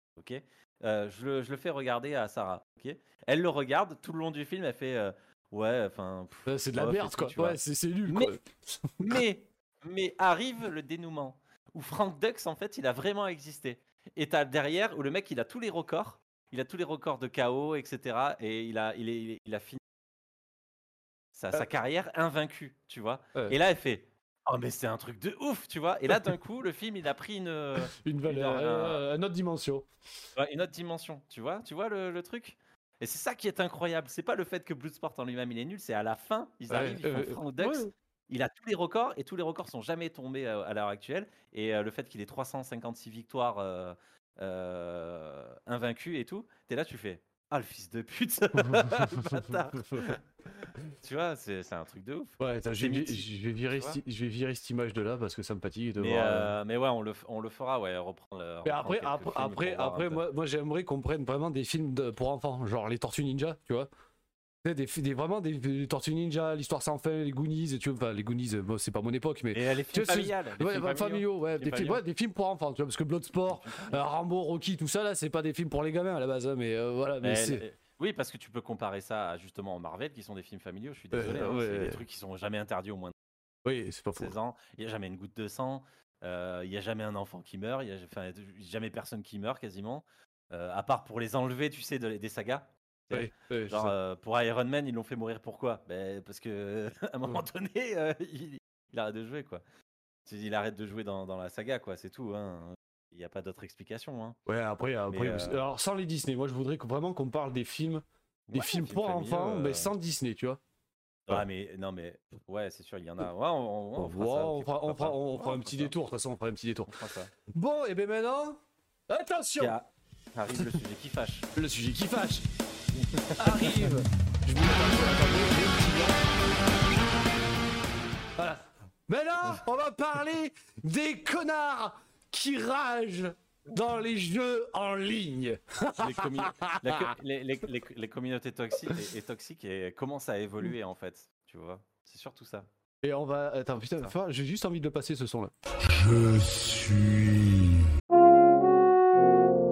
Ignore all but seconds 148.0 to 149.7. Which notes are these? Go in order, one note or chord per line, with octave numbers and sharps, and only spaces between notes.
C#3 G#3 C4 F4
F#4
F2 C3 F3 A#3